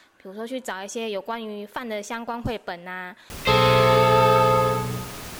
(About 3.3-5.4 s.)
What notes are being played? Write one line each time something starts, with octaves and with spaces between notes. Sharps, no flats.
B1 G#4 A4 C5 E5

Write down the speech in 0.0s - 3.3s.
比如说去找一些有关于饭的相关绘本啊。